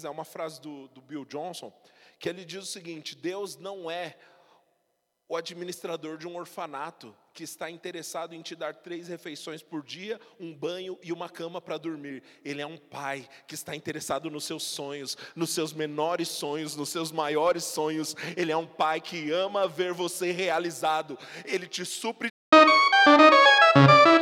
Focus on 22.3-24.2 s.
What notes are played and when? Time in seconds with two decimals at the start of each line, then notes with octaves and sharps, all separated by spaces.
22.53 D#4
22.67 C#6
22.92 G5
23.06 D4
23.19 D#4
23.32 C#5
23.45 G#5
23.61 E5
23.75 C#3
23.88 D5
24.05 E4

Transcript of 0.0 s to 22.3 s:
é uma frase do, do Bill Johnson, que ele diz o seguinte: Deus não é o administrador de um orfanato que está interessado em te dar três refeições por dia, um banho e uma cama para dormir. Ele é um pai que está interessado nos seus sonhos, nos seus menores sonhos, nos seus maiores sonhos. Ele é um pai que ama ver você realizado. Ele te supre